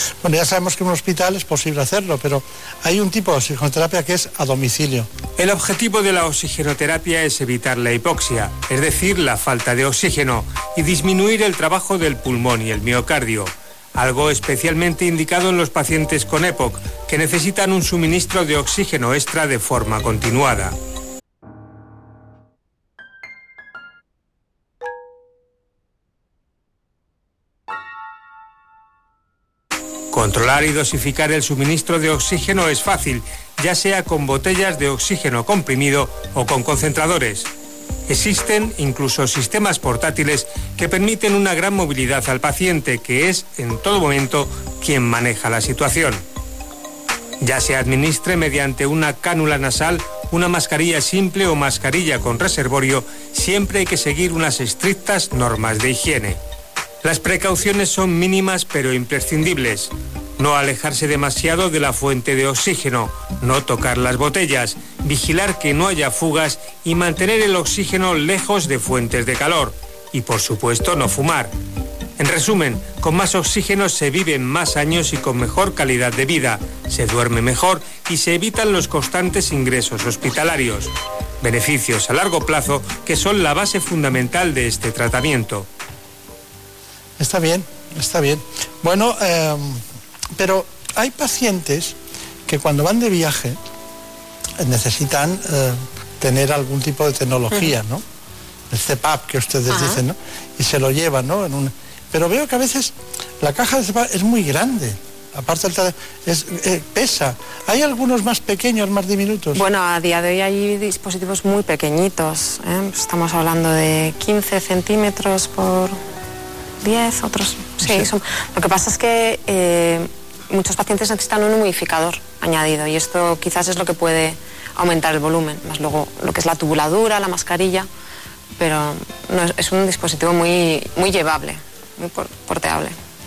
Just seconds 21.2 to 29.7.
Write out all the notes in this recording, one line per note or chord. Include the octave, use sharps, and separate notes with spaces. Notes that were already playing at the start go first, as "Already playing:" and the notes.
D1 G#2
G6
C7
G#6
F6
B4 G#5 A#5 G#6
A5 C#6 E6 F6 A#6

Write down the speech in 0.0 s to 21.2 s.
Bueno, ya sabemos que en un hospital es posible hacerlo, pero hay un tipo de oxigenoterapia que es a domicilio. El objetivo de la oxigenoterapia es evitar la hipoxia, es decir, la falta de oxígeno, y disminuir el trabajo del pulmón y el miocardio algo especialmente indicado en los pacientes con EPOC, que necesitan un suministro de oxígeno extra de forma continuada.